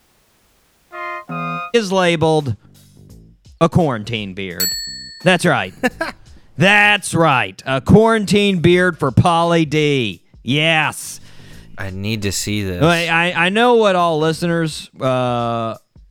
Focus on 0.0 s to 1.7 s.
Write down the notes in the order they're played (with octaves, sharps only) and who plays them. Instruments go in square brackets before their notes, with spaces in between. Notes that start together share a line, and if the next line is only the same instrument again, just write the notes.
[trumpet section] F4 D#5 C6
[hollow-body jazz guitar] E2 [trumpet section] C5 F5 D#6